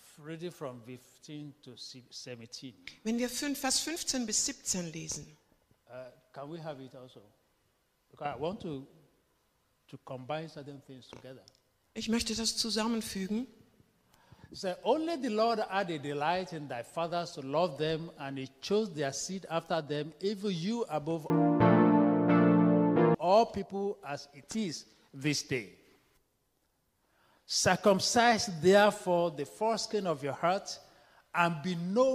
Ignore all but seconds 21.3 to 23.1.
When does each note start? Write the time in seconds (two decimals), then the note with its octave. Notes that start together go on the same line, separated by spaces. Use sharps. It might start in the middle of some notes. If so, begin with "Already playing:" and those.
Already playing: E3 A#3 D4 F4
21.60 A#2 F3 A3 D4 A4
22.28 A#2 F3 A3 D4 A4
22.96 E3 A#3 F4